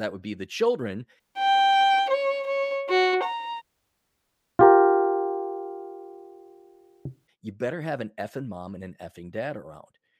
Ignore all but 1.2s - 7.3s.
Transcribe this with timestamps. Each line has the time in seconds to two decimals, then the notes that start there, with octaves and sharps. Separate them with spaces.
1.39 G5
2.10 C#5
2.47 C#5
2.89 F#4
3.23 A#5
4.59 F4 G4 A#4